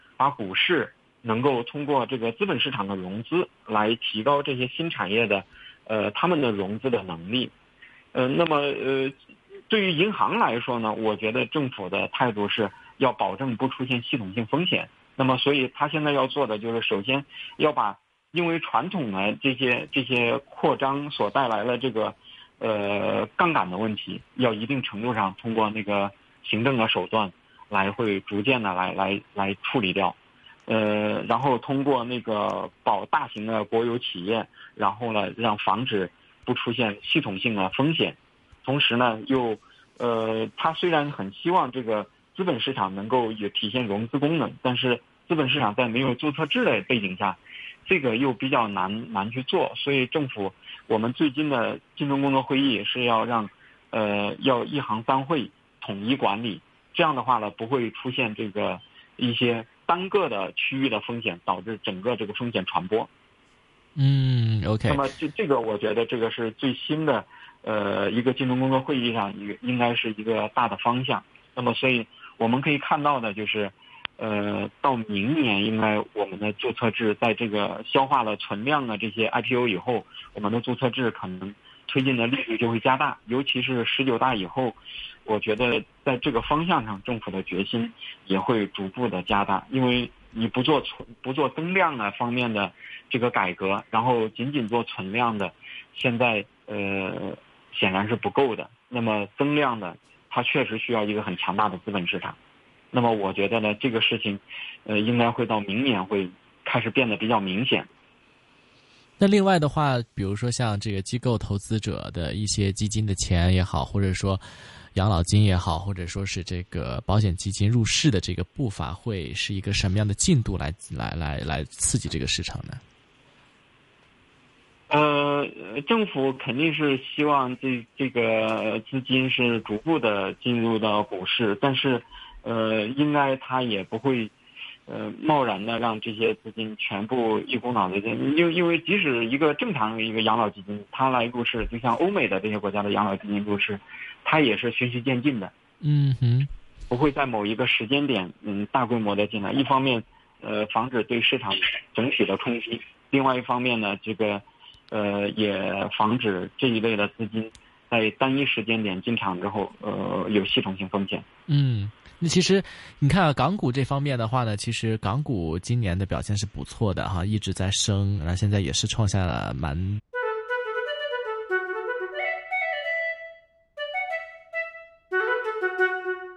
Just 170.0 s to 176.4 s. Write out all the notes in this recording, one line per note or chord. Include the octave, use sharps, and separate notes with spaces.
B4
A4
B4
A4
B4
D5
D5
B4
A4
F#4
F#4
A4
B4
F#4
D5
F#5
E5
F#5
E5
D5
E5
D5
F#5
E5
E5
F#4
A4
B4
A4
F#4
F#4
F#4